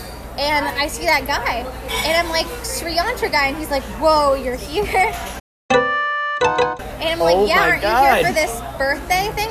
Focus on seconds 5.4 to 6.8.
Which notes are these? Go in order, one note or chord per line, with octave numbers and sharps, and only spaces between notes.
C4 B4 D5
D#4 F4 B4 F#5 A5
B4 G#5